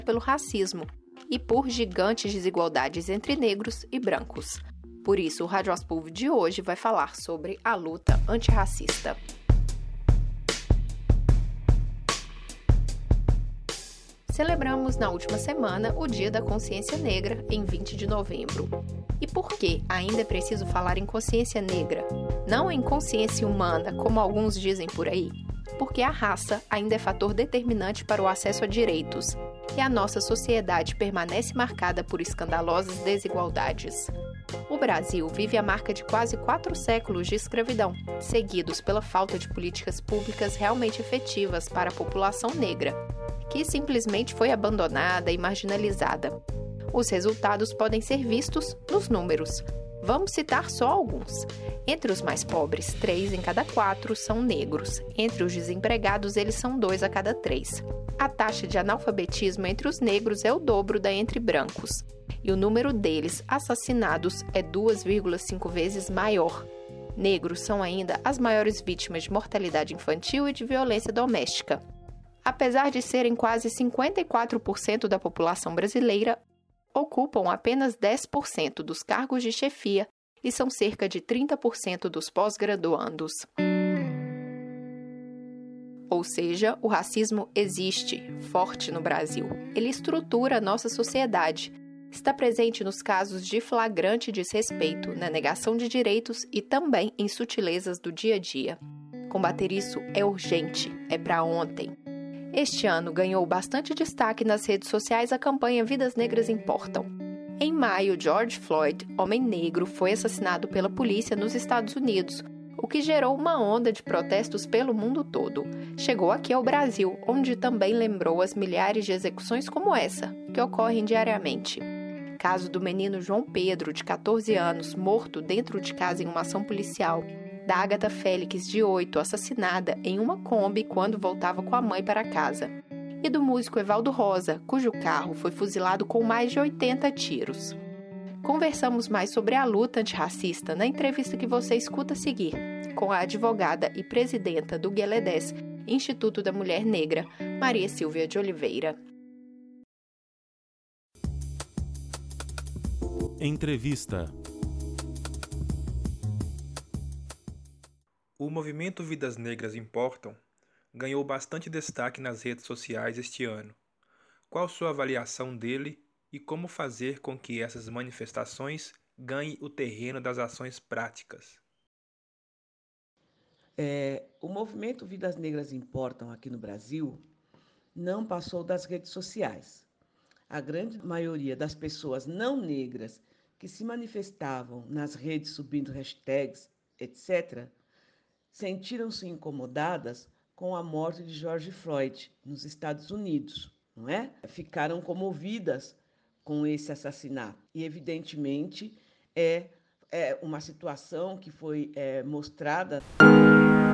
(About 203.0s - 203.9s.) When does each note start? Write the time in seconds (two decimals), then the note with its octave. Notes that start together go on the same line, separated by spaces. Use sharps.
203.20 D#3 G#3 B3 F6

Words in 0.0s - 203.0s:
pelo racismo, e por gigantes desigualdades entre negros e brancos. Por isso, o Rádio Aspulv de hoje vai falar sobre a luta antirracista. Celebramos na última semana o Dia da Consciência Negra, em 20 de novembro. E por que ainda é preciso falar em consciência negra? Não em consciência humana, como alguns dizem por aí? Porque a raça ainda é fator determinante para o acesso a direitos, e a nossa sociedade permanece marcada por escandalosas desigualdades. O Brasil vive a marca de quase quatro séculos de escravidão, seguidos pela falta de políticas públicas realmente efetivas para a população negra, que simplesmente foi abandonada e marginalizada. Os resultados podem ser vistos nos números. Vamos citar só alguns. Entre os mais pobres, três em cada quatro são negros. Entre os desempregados, eles são dois a cada três. A taxa de analfabetismo entre os negros é o dobro da entre brancos. E o número deles assassinados é 2,5 vezes maior. Negros são ainda as maiores vítimas de mortalidade infantil e de violência doméstica. Apesar de serem quase 54% da população brasileira, ocupam apenas 10% dos cargos de chefia e são cerca de 30% dos pós-graduandos. Ou seja, o racismo existe, forte no Brasil. Ele estrutura nossa sociedade. Está presente nos casos de flagrante desrespeito, na negação de direitos e também em sutilezas do dia a dia. Combater isso é urgente, é para ontem. Este ano ganhou bastante destaque nas redes sociais a campanha Vidas Negras Importam. Em maio, George Floyd, homem negro, foi assassinado pela polícia nos Estados Unidos, o que gerou uma onda de protestos pelo mundo todo. Chegou aqui ao Brasil, onde também lembrou as milhares de execuções como essa, que ocorrem diariamente. Caso do menino João Pedro, de 14 anos, morto dentro de casa em uma ação policial, da Agatha Félix, de 8, assassinada em uma Kombi quando voltava com a mãe para casa, e do músico Evaldo Rosa, cujo carro foi fuzilado com mais de 80 tiros. Conversamos mais sobre a luta antirracista na entrevista que você escuta a seguir, com a advogada e presidenta do Gueledés, Instituto da Mulher Negra, Maria Silvia de Oliveira. Entrevista O movimento Vidas Negras Importam ganhou bastante destaque nas redes sociais este ano. Qual sua avaliação dele e como fazer com que essas manifestações ganhem o terreno das ações práticas? É, o movimento Vidas Negras Importam aqui no Brasil não passou das redes sociais. A grande maioria das pessoas não negras que se manifestavam nas redes subindo hashtags, etc., sentiram-se incomodadas com a morte de George Floyd nos Estados Unidos, não é? Ficaram comovidas com esse assassinato. E, evidentemente, é, é uma situação que foi é, mostrada